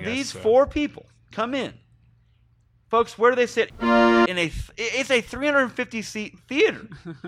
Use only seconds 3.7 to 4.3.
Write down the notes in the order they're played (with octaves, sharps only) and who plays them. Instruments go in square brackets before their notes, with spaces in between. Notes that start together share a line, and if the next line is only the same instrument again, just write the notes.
[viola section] A#3 F4 A#4 D5